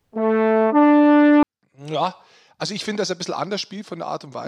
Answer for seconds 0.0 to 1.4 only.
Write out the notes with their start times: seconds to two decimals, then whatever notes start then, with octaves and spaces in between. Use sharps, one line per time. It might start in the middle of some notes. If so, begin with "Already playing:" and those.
0.16 A3
0.73 D4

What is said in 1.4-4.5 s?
Ja, also ich finde, dass er ein bisschen anders spielt von der Art und Weise.